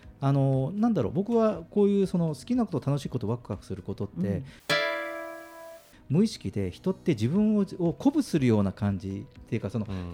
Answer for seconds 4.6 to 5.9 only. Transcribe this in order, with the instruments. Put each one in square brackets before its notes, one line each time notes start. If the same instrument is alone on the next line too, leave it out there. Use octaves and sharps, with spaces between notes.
[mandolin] E4 [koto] D5 E5 F5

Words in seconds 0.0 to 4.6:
あのなんだろう僕はこういうその好きなこと楽しいことワクワクすることって、うん。